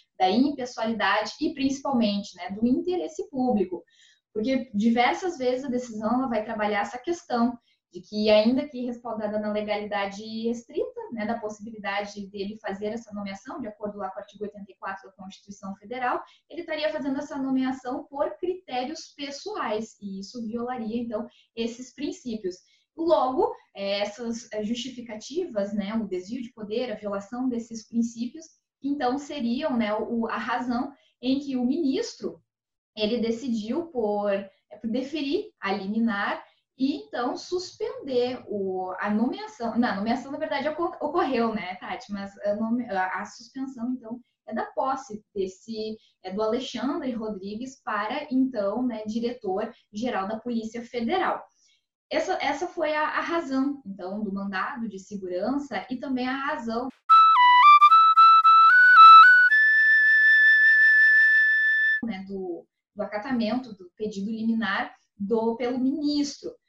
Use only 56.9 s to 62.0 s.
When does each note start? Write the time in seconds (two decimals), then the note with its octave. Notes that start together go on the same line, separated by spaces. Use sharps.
57.09 E6
57.36 B5
57.63 D6
57.81 D6
57.90 E6
58.16 E6
58.44 E6
58.70 F#6
58.96 E6
59.23 F#6
59.50 A6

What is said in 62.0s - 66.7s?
né, do, do acatamento do pedido liminar do, pelo ministro.